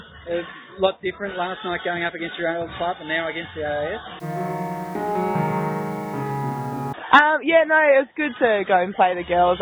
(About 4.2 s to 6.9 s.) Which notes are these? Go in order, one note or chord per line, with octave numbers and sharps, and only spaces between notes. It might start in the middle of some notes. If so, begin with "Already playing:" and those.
Already playing: D#3 F3
F#3
G#3
F#3
D#3
C#3
B2
C#3